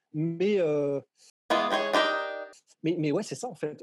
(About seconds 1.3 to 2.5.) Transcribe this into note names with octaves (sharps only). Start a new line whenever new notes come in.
E3 G#3 B3 F4
E3 G#3 D#4 G#4 C#5
D4 D#4 G4 A#4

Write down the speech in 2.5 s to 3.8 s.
mais, mais ouais, c'est ça en fait.